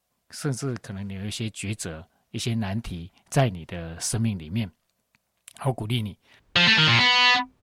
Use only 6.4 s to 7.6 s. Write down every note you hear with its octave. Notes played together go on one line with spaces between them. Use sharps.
F3
A3
D#3
A#2
B3